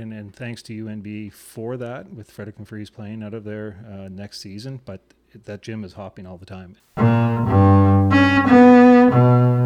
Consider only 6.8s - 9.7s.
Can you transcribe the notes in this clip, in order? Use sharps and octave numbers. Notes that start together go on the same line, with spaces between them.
A#2
G2
C#4
B3
B2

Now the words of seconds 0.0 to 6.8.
And and thanks to UNB for that, with Fredericton Freeze playing out of there uh, next season. But that gym is hopping all the time.